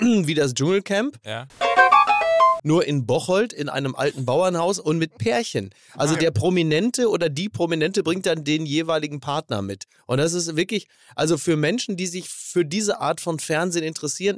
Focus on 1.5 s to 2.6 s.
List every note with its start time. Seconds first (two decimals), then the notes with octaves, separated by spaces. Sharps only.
1.61 A#4 C5 C#5 F5
1.76 F#4 C5 G5
1.92 G#5 A5 C#6 D6
2.07 G#5 A5 E6
2.21 E5
2.40 C6